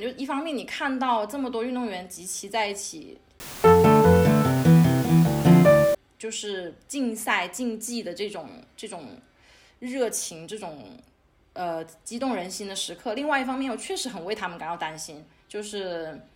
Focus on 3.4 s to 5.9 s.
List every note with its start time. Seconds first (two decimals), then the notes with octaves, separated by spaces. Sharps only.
3.64 F2 A4
3.84 D3 A3 A4
4.04 F2 B4
4.25 D3 A3
4.45 C3
4.65 E3 B3
4.84 C3
5.04 E3 B3
5.25 D2
5.45 D3 F3 C4 E4
5.65 D2 D5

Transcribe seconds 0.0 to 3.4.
就一方面，你看到这么多运动员集齐在一起，